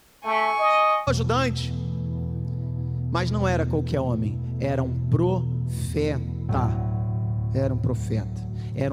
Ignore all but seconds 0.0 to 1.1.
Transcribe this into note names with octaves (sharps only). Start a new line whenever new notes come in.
A3 G#5 C#6
D#5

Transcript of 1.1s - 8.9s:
ajudante. Mas não era qualquer homem, era um profeta. Era um profeta, era